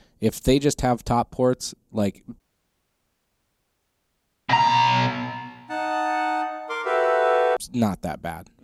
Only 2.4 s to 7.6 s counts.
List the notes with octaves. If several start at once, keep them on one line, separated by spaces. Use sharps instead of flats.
B2 A#5
D#4 F#5 A5
A#4 C6 D6
F#4 G4 A4 B4 E5